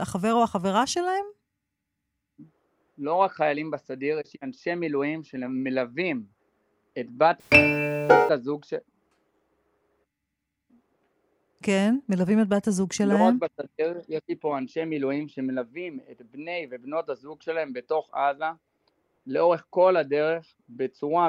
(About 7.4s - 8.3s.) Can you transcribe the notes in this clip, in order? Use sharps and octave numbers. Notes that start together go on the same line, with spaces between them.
D3 D7 E7
G#4 A#4 F#5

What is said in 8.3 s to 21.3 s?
הזוג של... כן, מלווים את בת הזוג שלהם. לא רק בסדיר, יש לי פה אנשי מילואים שמלווים את בני ובנות הזוג שלהם בתוך עזה, לאורך כל הדרך, בצורה,